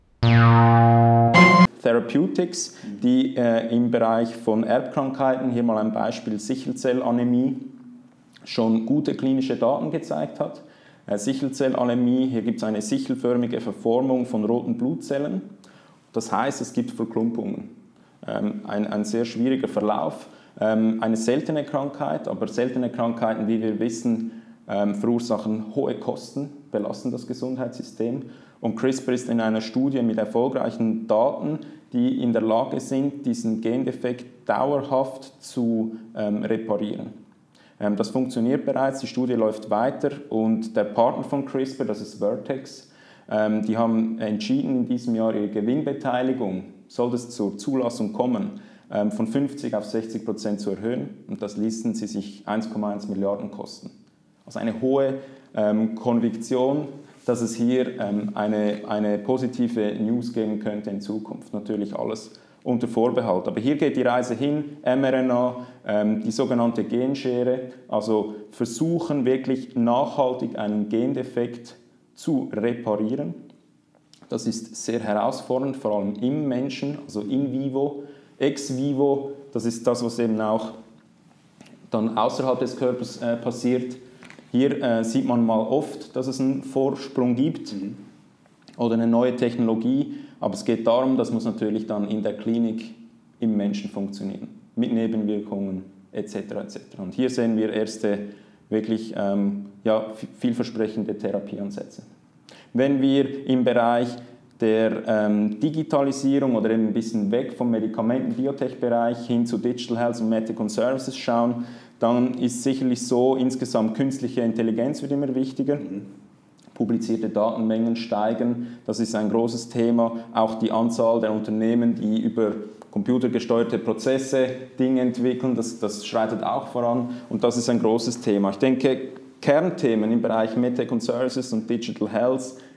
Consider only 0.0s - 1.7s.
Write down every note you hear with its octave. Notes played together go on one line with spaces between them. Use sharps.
A#2
F3 F#3 C6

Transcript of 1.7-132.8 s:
Therapeutics, die äh, im Bereich von Erbkrankheiten, hier mal ein Beispiel Sichelzellanämie, schon gute klinische Daten gezeigt hat. Äh, Sichelzellanämie, hier gibt es eine sichelförmige Verformung von roten Blutzellen. Das heißt, es gibt Verklumpungen. Ähm, ein, ein sehr schwieriger Verlauf. Ähm, eine seltene Krankheit, aber seltene Krankheiten, wie wir wissen, ähm, verursachen hohe Kosten, belasten das Gesundheitssystem. Und CRISPR ist in einer Studie mit erfolgreichen Daten, die in der Lage sind, diesen Gendefekt dauerhaft zu ähm, reparieren. Ähm, das funktioniert bereits, die Studie läuft weiter und der Partner von CRISPR, das ist Vertex, ähm, die haben entschieden, in diesem Jahr ihre Gewinnbeteiligung, soll es zur Zulassung kommen, ähm, von 50 auf 60 Prozent zu erhöhen und das ließen sie sich 1,1 Milliarden kosten. Also eine hohe ähm, Konviktion, dass es hier ähm, eine, eine positive News geben könnte in Zukunft. Natürlich alles unter Vorbehalt. Aber hier geht die Reise hin, mRNA, ähm, die sogenannte Genschere, also versuchen wirklich nachhaltig einen Gendefekt zu reparieren. Das ist sehr herausfordernd, vor allem im Menschen, also in vivo. Ex vivo, das ist das, was eben auch dann außerhalb des Körpers äh, passiert. Hier äh, sieht man mal oft, dass es einen Vorsprung gibt mhm. oder eine neue Technologie, aber es geht darum, das muss natürlich dann in der Klinik im Menschen funktionieren, mit Nebenwirkungen etc. etc. Und hier sehen wir erste wirklich ähm, ja, vielversprechende Therapieansätze. Wenn wir im Bereich der ähm, Digitalisierung oder eben ein bisschen weg vom Medikamenten-Biotech-Bereich hin zu Digital Health und Medical Services schauen, dann ist sicherlich so, insgesamt künstliche Intelligenz wird immer wichtiger. Mhm. Publizierte Datenmengen steigen, das ist ein großes Thema. Auch die Anzahl der Unternehmen, die über computergesteuerte Prozesse Dinge entwickeln, das, das schreitet auch voran und das ist ein großes Thema. Ich denke, Kernthemen im Bereich MedTech und Services und Digital Health